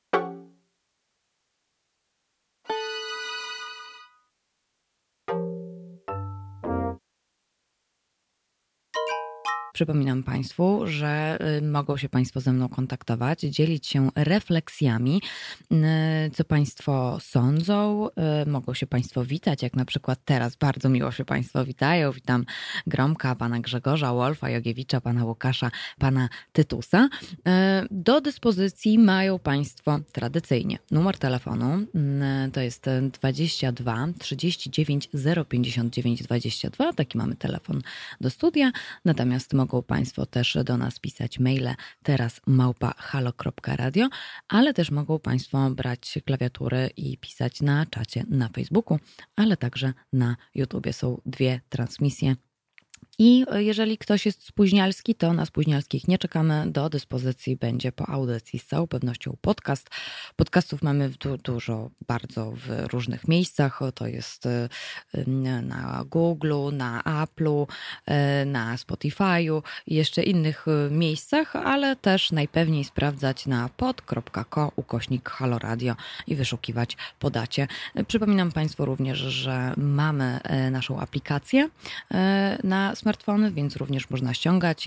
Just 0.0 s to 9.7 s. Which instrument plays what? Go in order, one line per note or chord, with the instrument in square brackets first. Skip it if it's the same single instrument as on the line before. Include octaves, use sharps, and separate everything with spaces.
[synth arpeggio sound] F3 C#4 G4 A4 F#5 C#6
[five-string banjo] A4 [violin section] B5 D#6 F#6
[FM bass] F3 [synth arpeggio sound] G4 A#4 C#5
[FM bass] G2 [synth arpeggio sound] A5 E6
[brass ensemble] C2 A#3 [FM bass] F2
[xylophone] A#4 D#5 B5 C6 A#6
G#5 B5 G6 D7 F7
G#5 C6 D6 E6 A#6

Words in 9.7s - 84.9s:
przypominam Państwu, że e, mogą się Państwo ze mną kontaktować, dzielić się refleksjami, e, co Państwo sądzą. Mogą się Państwo witać, jak na przykład teraz. Bardzo miło się Państwu Państwo witają. Witam Gromka, pana Grzegorza, Wolfa Jogiewicza, pana Łukasza, pana Tytusa. E, do dyspozycji mają Państwo tradycyjnie numer telefonu, mm, to jest 22 39 059 22, taki mamy telefon do studia, natomiast mogą Państwo też do nas pisać maile teraz małpa halo.radio, ale też mogą Państwo brać klawiatury i pisać na czacie na Facebooku, ale także na YouTubie są dwie transmisje i jeżeli ktoś jest spóźnialski, to na spóźnialskich nie czekamy. Do dyspozycji będzie po audycji z całą pewnością podcast. Podcastów mamy du dużo, bardzo w różnych miejscach. To jest y, na Google, na Apple'u, y, na Spotify'u i jeszcze innych y, miejscach, ale też najpewniej sprawdzać na pod.co ukośnik Halo Radio i wyszukiwać podacie. Przypominam Państwu również, że mamy naszą aplikację na smartfony, więc również można ściągać